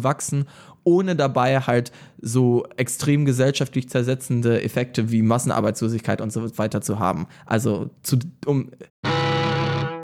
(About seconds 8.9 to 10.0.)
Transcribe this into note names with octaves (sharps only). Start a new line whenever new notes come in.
C#2 G#2 E3